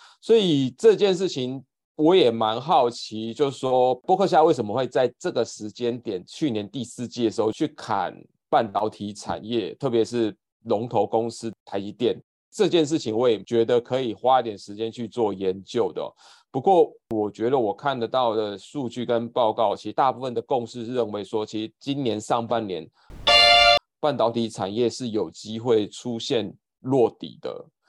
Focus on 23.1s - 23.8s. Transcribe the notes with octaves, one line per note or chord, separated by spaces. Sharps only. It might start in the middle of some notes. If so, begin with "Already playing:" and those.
D5 F5